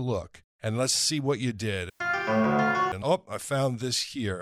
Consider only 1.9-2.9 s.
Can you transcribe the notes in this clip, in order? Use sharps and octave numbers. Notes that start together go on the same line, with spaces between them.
F4
G4
A2
D2
F4
F#4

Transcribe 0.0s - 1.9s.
look and let's see what you did.